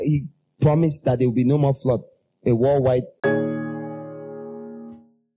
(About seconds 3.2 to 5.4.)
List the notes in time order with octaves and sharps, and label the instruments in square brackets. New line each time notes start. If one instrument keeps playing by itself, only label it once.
[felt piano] A#2 D#3 G#4 C#5 G#6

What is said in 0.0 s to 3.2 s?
he promised that there will be no more flood, a worldwide